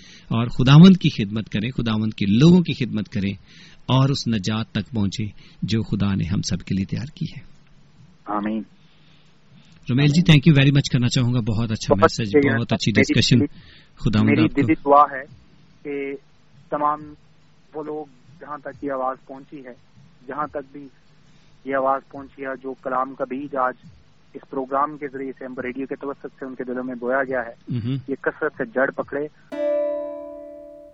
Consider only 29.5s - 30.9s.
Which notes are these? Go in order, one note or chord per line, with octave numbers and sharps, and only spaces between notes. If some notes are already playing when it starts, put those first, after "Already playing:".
D4 E4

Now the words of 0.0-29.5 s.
اور خداوند کی خدمت کریں، خداوند کے لوگوں کی خدمت کریں۔ اور اس نجات تک پہنچے جو خدا نے ہم سب کے لیے تیار کی ہے۔ آمین۔ Romil ji thank you very much کرنا چاہوں گا۔ بہت اچھا میسج بہت اچھی ڈسکشن خدا میری دلی دعا ہے کہ تمام وہ لوگ جہاں تک یہ آواز پہنچی ہے جہاں تک بھی یہ آواز پہنچی ہے جو کلام کا بیج آج اس پروگرام کے ذریعے سے ہم ریڈیو کے توسط سے ان کے دلوں میں بویا گیا ہے یہ کثرت سے جڑ پکڑے